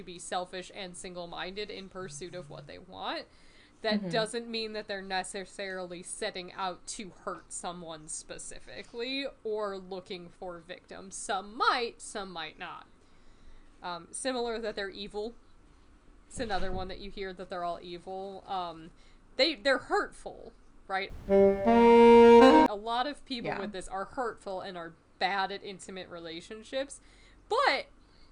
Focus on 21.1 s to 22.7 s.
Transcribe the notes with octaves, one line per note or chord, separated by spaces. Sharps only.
G3
A#3
C4
D#4